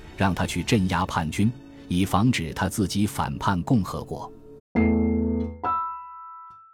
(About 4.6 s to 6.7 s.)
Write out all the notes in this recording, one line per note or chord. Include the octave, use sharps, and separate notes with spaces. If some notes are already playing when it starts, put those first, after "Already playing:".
E2 A3 C7
B5 E6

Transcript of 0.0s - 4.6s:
让他去镇压叛军，以防止他自己反叛共和国。